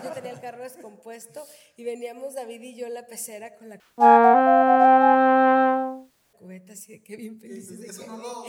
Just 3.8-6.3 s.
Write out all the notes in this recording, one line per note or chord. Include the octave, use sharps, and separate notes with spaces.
A#3 G#5
F#5
C4
F5
F#5
F#5
G5
G#5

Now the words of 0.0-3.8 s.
yo tenía el carro descompuesto, y veníamos David y yo en la pecera con la